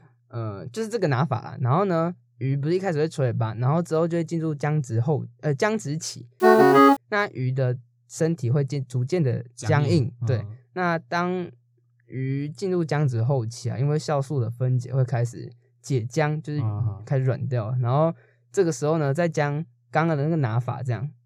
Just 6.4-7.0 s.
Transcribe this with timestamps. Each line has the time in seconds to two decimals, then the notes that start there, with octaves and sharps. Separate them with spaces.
6.42 A3 F#4
6.58 C#3 F#4
6.73 C#4 G#4